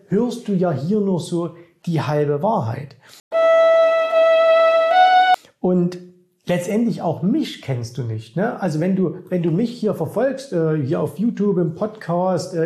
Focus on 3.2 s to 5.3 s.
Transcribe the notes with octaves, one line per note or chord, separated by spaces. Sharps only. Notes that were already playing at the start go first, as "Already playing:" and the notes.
E5
E5
F#5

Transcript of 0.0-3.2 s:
hörst du ja hier nur so die halbe Wahrheit.